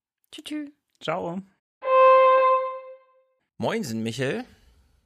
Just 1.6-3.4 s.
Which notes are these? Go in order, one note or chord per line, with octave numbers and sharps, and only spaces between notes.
C5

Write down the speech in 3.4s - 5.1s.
Moinsen, Michel.